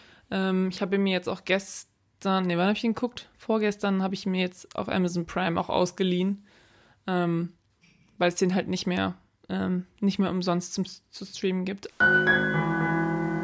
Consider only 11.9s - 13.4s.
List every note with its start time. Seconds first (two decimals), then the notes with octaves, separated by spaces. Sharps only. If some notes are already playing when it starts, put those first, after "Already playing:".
12.00 G#1 F#6
12.27 G#1 G#6
12.54 E3
12.81 E3